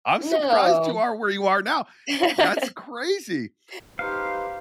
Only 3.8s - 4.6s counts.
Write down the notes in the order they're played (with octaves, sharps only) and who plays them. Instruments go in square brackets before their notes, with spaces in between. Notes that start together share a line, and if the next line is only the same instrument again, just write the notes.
[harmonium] D#4 B4 C5 [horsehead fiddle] G4 [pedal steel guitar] F5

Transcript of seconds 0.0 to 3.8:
I'm surprised you are where you are now. That's crazy.